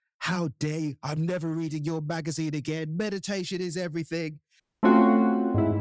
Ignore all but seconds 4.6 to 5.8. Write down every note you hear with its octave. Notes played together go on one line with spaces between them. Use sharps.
A3 C4 C#4 F4 F#4
G#2 E4